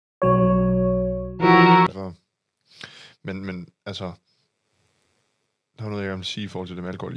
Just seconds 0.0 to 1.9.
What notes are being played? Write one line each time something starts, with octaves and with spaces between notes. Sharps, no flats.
B1 F#3 C#5
E3 F3 E4 F#4 A#4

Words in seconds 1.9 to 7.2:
det før. Men, men altså... Der var noget, jeg gerne vil sige i forhold til det med alkohol.